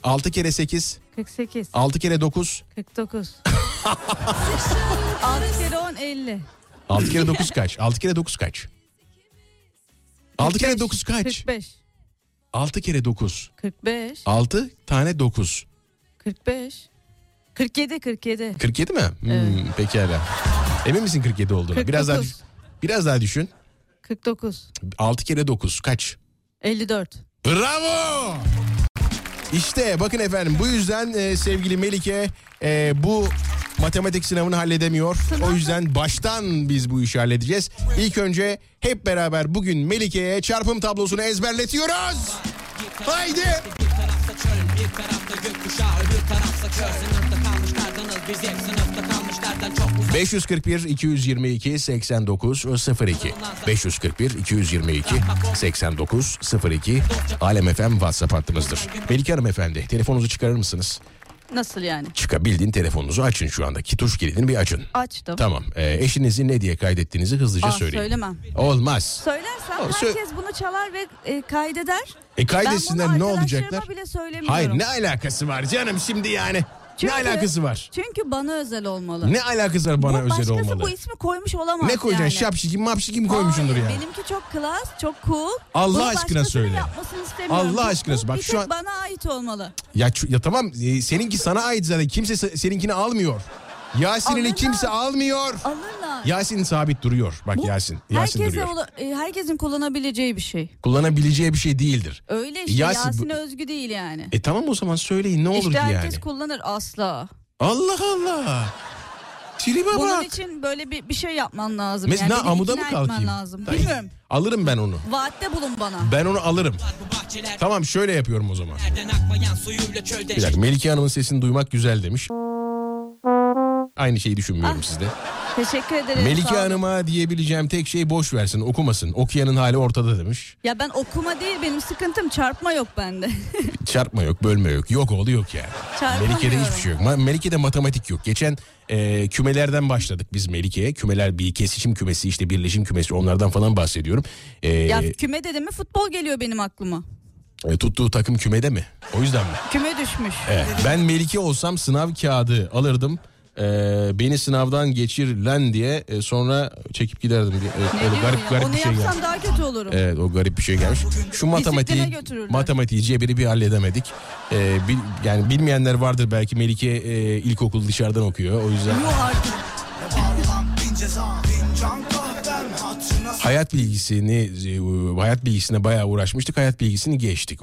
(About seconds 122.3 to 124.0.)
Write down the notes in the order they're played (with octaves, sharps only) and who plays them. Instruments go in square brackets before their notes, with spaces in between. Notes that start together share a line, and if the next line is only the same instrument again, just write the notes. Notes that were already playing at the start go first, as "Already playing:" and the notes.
Already playing: [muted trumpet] A#3
B3
C4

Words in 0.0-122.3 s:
6 kere 8 48. 6 kere 9 49. 6 kere 10 50. 6 kere 9 kaç? 6 kere 9 kaç? 6 kere 9 kaç? 45. 6 kere 9. 45. 6 tane 9. 45. 47 47. 47 mi? Hmm, Evet. Pekala. Emin misin 47 olduğuna? Biraz daha 49. biraz daha düşün. 49. 6 kere 9 kaç? 54. Bravo! İşte bakın efendim bu yüzden e, sevgili Melike e, bu matematik sınavını halledemiyor. O yüzden baştan biz bu işi halledeceğiz. İlk önce hep beraber bugün Melike'ye çarpım tablosunu ezberletiyoruz. Haydi! Bir tarafta çöl bir tarafta gökkuşağı öbür tarafta köy Sınıfta kalmışlardınız biz hep sınıfta 541 222 89 02 541 222 89 02 Alem FM WhatsApp hattımızdır. Melike Hanım efendi telefonunuzu çıkarır mısınız? Nasıl yani? Çıkabildiğin telefonunuzu açın şu anda. Kituş kilidini bir açın. Açtım. Tamam. Ee, eşinizi ne diye kaydettiğinizi hızlıca Ah, söyleyin. söylemem. Olmaz. Söylersem O, sö- herkes bunu çalar ve e, kaydeder. E kaydetsinler ne olacaklar? bile söylemiyorum. Hayır ne alakası var canım şimdi yani? Çünkü- ne alakası var? Çünkü bana özel olmalı. Ne alakası var bana bu, özel başkası olmalı? bu ismi koymuş olamaz Ne koyacaksın? yani. Şapşikim mapşikim koymuşsundur Hayır, yani. Benimki çok klas, çok cool. Allah Bunu aşkına söyle. Allah aşkına bu bak şu an- bana ait olmalı. Ya, ya tamam e, seninki sana ait zaten. Kimse se- seninkini almıyor. Yasin'ini Alırlar. kimse almıyor. Alırlar. Yasin sabit duruyor. Bak Bu Yasin. Yasin herkese duruyor. ola- e, herkesin kullanabileceği bir şey. Kullanabileceği bir şey değildir. Öyle işte Yasin Yasin'e özgü değil yani. E tamam o zaman söyleyin ne olur işte ki herkes yani. kullanır asla. Allah Allah. Tribe Bunun bak. için böyle bir, bir şey yapman lazım. Mesela yani amuda mı kalkayım? lazım. Bilmiyorum. Alırım ben onu. Vaatte bulun bana. Ben onu alırım. Tamam şöyle yapıyorum o zaman. nereden akmayan suyuyla çölde Bir dakika Melike Hanım'ın sesini duymak güzel demiş.